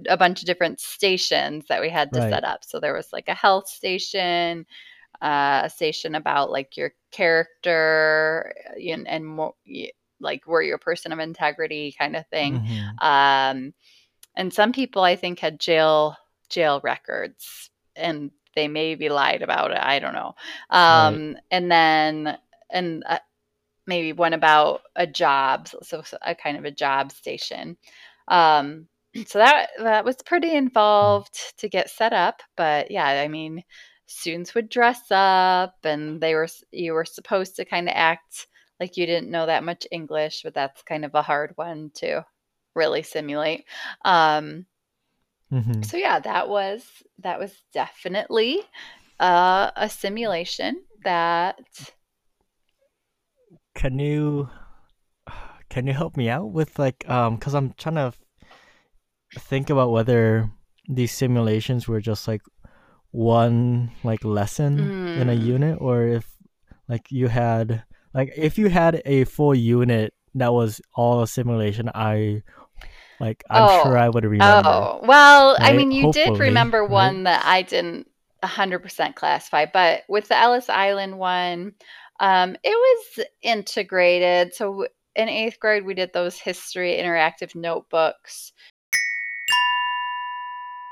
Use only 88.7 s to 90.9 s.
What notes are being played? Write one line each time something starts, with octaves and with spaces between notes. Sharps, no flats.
A#6 B6 C#7
B5 A6 F7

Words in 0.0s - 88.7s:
a bunch of different stations that we had to Right. set up. So there was like a health station, uh, a station about like your character uh, and, and more, like were you a person of integrity kind of thing. Mhm. Um, and some people I think had jail jail records, and they maybe lied about it. I don't know. Um, And then and uh, maybe one about a job, so, so so a kind of a job station. Um, so that that was pretty involved to get set up, but yeah, I mean, students would dress up, and they were you were supposed to kind of act like you didn't know that much English, but that's kind of a hard one to really simulate. Um, Mhm. so yeah, that was that was definitely uh, a simulation that Can you can you help me out with like um cuz I'm trying to think about whether these simulations were just like one like lesson in a Mm. unit or if like you had like if you had a full unit that was all a simulation I like I'm sure Oh, I would remember. Oh, well, I mean, you did remember right? one that I didn't 100% classify, but with the Ellis Island one, um, it was integrated. So in eighth grade, we did those history interactive notebooks.